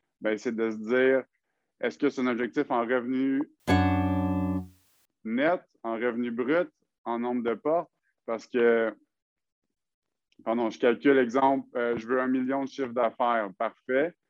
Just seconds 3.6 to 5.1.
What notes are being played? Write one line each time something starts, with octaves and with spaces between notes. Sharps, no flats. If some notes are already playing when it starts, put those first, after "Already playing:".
F#2 D4 C#5 F#5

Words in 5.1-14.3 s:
net, en revenu brut, en nombre de portes? Parce que pardon, je calcule exemple, euh, je veux un million de chiffre d'affaires, parfait.